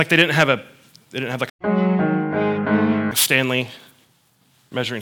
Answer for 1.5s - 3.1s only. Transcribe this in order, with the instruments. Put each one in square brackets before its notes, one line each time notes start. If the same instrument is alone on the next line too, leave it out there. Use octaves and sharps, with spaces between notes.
[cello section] F#3 [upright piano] G#3
[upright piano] D#3
[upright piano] G#2 [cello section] G#3
[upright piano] G#2 [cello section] A3